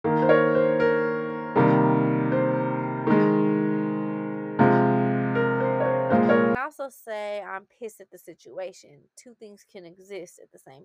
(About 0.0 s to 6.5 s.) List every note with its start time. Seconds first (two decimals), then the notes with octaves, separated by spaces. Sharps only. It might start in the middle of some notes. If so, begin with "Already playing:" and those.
0.04 D#3 A#3
0.22 C5
0.29 A#4 C#5
0.55 C5
0.80 A#4
1.56 C3 D#3 G3 A#3
2.32 C5
3.07 D#3 G#3
4.59 C3 F3 G#3
5.35 A#4
5.60 C5
5.80 C#5
5.86 C5
6.10 A#2 F3 G#3 C5
6.29 A#4 C#5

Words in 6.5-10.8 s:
also say I'm pissed at the situation. Two things can exist at the same